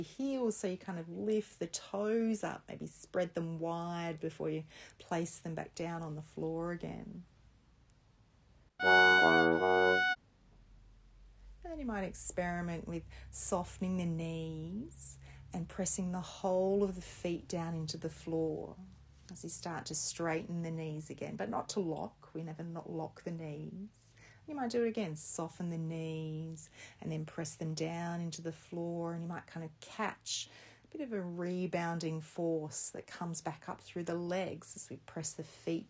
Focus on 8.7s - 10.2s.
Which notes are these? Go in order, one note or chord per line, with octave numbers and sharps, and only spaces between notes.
F#2 F#5
E2
F#2 F#5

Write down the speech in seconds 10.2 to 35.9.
And then you might experiment with softening the knees and pressing the whole of the feet down into the floor as you start to straighten the knees again, but not to lock. We never not lock the knees. You might do it again, soften the knees and then press them down into the floor, and you might kind of catch a bit of a rebounding force that comes back up through the legs as we press the feet